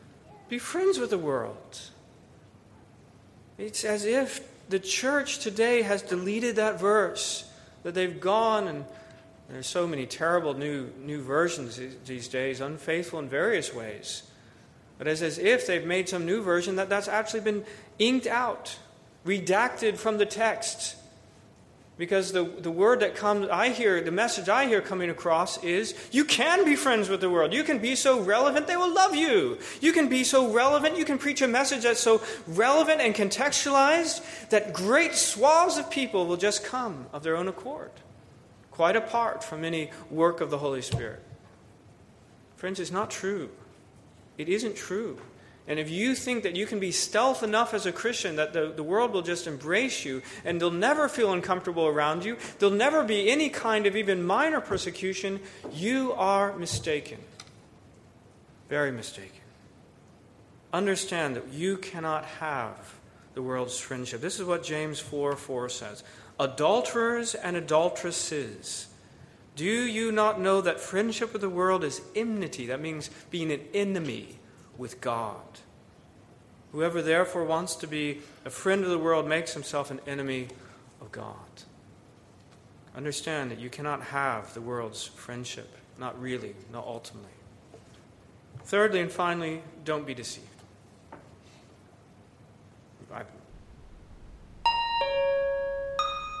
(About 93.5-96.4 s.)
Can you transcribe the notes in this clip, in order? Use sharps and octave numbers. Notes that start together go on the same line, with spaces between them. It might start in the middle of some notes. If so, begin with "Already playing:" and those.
A#5
C#5
D#6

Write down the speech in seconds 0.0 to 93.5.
be friends with the world? It's as if the church today has deleted that verse, that they've gone and there's so many terrible new, new versions these days, unfaithful in various ways. But it's as if they've made some new version that that's actually been inked out, redacted from the text. Because the, the word that comes, I hear, the message I hear coming across is you can be friends with the world. You can be so relevant, they will love you. You can be so relevant, you can preach a message that's so relevant and contextualized that great swaths of people will just come of their own accord quite apart from any work of the Holy Spirit. Friends, it's not true. It isn't true. And if you think that you can be stealth enough as a Christian that the, the world will just embrace you and they'll never feel uncomfortable around you, there'll never be any kind of even minor persecution, you are mistaken. Very mistaken. Understand that you cannot have the world's friendship. This is what James 4 4 says Adulterers and adulteresses, do you not know that friendship with the world is enmity? That means being an enemy with God. Whoever therefore wants to be a friend of the world makes himself an enemy of God. Understand that you cannot have the world's friendship. Not really, not ultimately. Thirdly and finally, don't be deceived. I